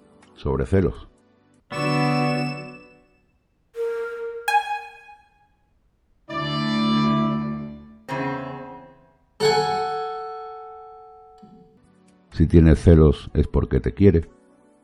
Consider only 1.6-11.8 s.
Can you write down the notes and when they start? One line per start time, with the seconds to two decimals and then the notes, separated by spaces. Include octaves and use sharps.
1.72 D3 F#3 B3 D5 C#6 E6 E7
3.76 A#4
4.48 G#5
6.29 D2 E4 D5
8.08 E2 C#3 C4
9.40 A4 F#5 G#5